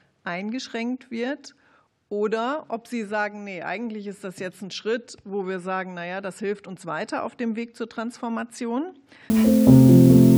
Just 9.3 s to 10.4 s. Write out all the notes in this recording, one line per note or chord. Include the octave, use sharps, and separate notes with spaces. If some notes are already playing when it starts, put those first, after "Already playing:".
Already playing: A3
C4
C3
F3
A3